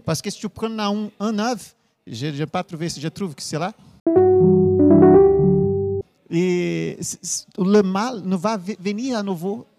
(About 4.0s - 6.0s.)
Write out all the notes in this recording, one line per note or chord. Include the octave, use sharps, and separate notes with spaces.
E4
G2 F#4
E3 G3
G2
D4
E3 G3 E4
F#4
D2 G4
D3 F#3
G2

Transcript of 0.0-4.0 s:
Parce que si tu prends un, un œuvre, je n'ai pas trouvé, je trouve que c'est là,